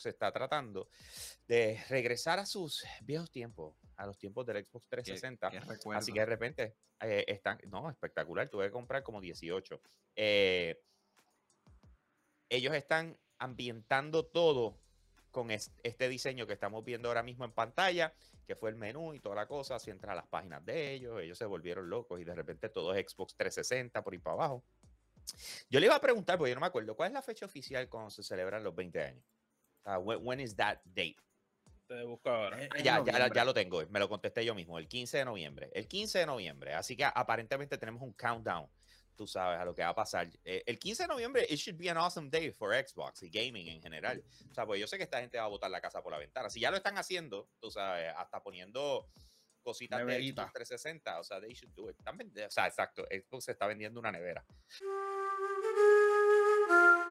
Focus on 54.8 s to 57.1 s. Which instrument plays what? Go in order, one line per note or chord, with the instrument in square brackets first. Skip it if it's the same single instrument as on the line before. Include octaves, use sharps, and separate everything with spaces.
[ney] G4
A4
G#4
F4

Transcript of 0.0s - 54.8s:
está tratando de regresar a sus viejos tiempos, a los tiempos del Xbox 360. Así que de repente están, no, espectacular, tuve que comprar como 18. ellos están ambientando todo con este diseño que estamos viendo ahora mismo en pantalla, que fue el menú y toda la cosa, si entras a las páginas de ellos, ellos se volvieron locos y de repente todo es Xbox 360 por ahí para abajo. Yo le iba a preguntar, porque yo no me acuerdo, ¿cuál es la fecha oficial cuando se celebran los 20 años? when, is that date? Te busco ahora. Ya, ya, ya, lo tengo, me lo contesté yo mismo, el 15 de noviembre. El 15 de noviembre, así que aparentemente tenemos un countdown tú sabes, a lo que va a pasar. Eh, el 15 de noviembre, it should be an awesome day for Xbox y gaming en general. O sea, pues yo sé que esta gente va a botar la casa por la ventana. Si ya lo están haciendo, tú sabes, hasta poniendo cositas de Xbox 360, o sea, they should do it. o sea, exacto, Xbox se está vendiendo una nevera.